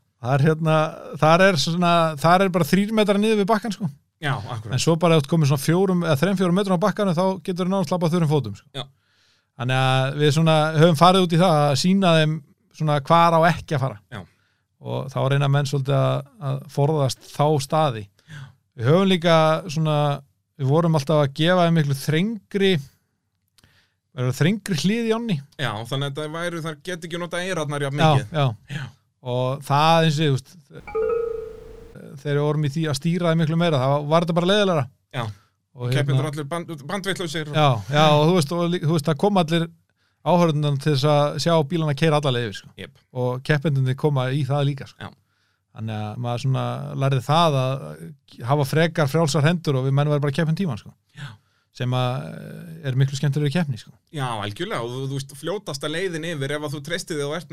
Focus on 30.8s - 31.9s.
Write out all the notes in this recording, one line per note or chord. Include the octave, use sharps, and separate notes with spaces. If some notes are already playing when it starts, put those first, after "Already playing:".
G#5
A4
B4
A#4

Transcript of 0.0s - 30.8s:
Það er hérna, það er svona, það er bara þrýr metrar niður við bakkan sko. Já, En akkurat svo bara ef þú komið svona fjórum eða þreim fjórum metrum á bakkanu þá getur þú náttúrulega slappa þurrum fótum sko. Já. Þannig að við svona höfum farið út í það að sína þeim svona hvar á ekki að fara. Já. Og þá reyna menn svolítið að, að forðast þá staði. Já. Við höfum líka svona, við vorum alltaf að gefa þeim miklu þrengri þrengri hlið í onni. Já, þannig að það væru, þar get ekki nota eirarnar jafn mikið já. Já. Og það eins og,